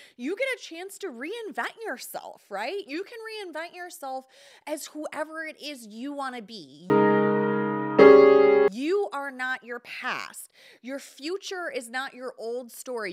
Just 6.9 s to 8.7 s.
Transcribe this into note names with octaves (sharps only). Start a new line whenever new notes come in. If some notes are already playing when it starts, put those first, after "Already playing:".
Already playing: C#3 G#3 D#4 A#4
G3 C#4 G#4